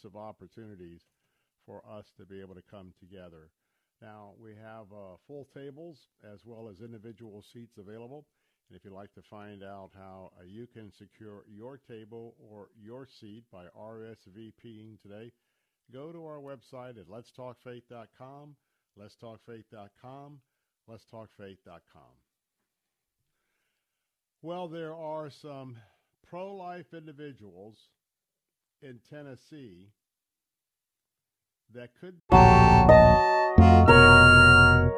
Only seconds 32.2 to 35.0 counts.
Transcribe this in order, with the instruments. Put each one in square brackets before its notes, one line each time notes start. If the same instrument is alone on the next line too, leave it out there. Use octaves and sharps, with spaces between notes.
[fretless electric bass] D1 A#1 [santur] F#3 [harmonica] G4 A4
[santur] D#5 [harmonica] A5
[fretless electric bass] F2 A3 [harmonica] F4 F#4
[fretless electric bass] F1 B2 [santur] A#4 C#5 [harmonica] F6